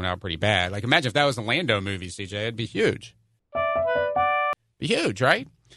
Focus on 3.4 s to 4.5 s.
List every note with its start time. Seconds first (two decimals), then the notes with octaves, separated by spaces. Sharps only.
3.55 D5 E5
3.76 E5
3.85 B4
3.95 D5
4.16 D5 F#5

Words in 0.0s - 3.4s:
out pretty bad. Like, imagine if that was a Lando movie, CJ, it'd be huge,